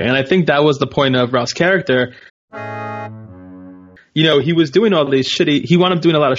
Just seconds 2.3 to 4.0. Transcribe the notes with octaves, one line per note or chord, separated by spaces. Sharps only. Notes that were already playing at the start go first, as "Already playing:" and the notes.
A2 A3 C#4 G#4 D#5
F#2